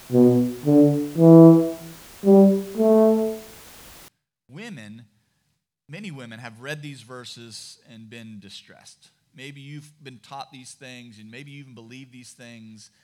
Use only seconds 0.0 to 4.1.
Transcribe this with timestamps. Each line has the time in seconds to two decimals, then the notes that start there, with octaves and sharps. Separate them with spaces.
0.12 B2
0.66 D3
1.18 E3
2.25 G3
2.77 A3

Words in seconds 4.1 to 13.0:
Women Many women have read these verses and been distressed. Maybe you've been taught these things, and maybe you even believe these things.